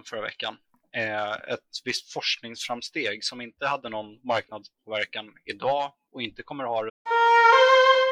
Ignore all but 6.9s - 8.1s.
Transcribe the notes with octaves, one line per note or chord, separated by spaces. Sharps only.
A#4
C5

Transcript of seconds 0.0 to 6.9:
förra veckan. Eh, ett visst forskningsframsteg som inte hade någon marknadspåverkan idag och inte kommer att ha det